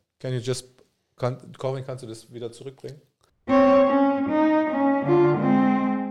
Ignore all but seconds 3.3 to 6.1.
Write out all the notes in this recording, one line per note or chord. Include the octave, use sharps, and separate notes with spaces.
C4 C#5
C#4
D#4
C#4
D3 F4
G#3 C4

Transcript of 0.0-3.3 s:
Can you just kann, Corbin, kannst du das wieder zurückbringen?